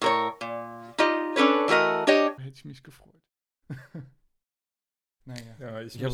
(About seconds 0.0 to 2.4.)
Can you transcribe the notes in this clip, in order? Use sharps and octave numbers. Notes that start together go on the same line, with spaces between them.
A2 A#4 C#5
A#2
D#4 F4 G4 D#5
C#4 D4 A4 B4 C#5
E3 A3 F#4 A#4 D#5
D4 G4 C#5 D#5